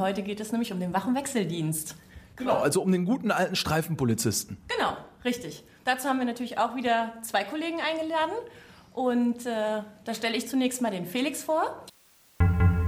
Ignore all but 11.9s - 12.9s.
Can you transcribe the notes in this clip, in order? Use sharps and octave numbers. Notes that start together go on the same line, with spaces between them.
F2
F2